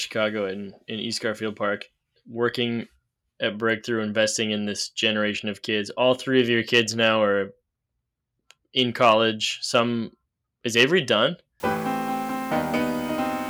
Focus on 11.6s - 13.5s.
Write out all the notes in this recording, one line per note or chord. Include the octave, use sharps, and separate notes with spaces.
A1 A2 E3 G4 B4
C4
C4
C4
D#2 D#3 G3 B3 D#4
B3 D#4
D#4
C4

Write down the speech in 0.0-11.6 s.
Chicago in in East Garfield Park, working at Breakthrough, investing in this generation of kids. All three of your kids now are in college. Some is Avery done?